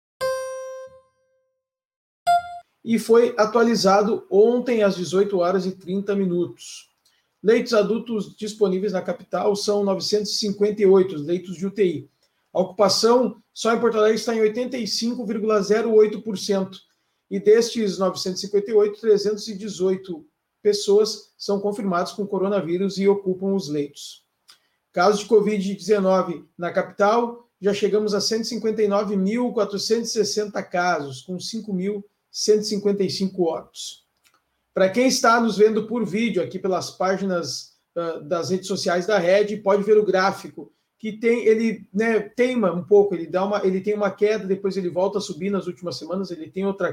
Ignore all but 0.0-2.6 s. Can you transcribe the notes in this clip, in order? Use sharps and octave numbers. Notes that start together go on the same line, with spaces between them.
C5
F5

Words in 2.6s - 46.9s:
e foi atualizado ontem às 18 horas e 30 minutos. Leitos adultos disponíveis na capital são 958 leitos de UTI. A ocupação só em Porto Alegre está em 85,08%. E destes 958, 318 pessoas são confirmadas com coronavírus e ocupam os leitos. Casos de Covid-19 na capital, já chegamos a 159.460 casos, com 5.155 óbitos. Para quem está nos vendo por vídeo aqui pelas páginas uh, das redes sociais da Rede, pode ver o gráfico que tem ele né, teima um pouco, ele dá uma, ele tem uma queda, depois ele volta a subir nas últimas semanas, ele tem outra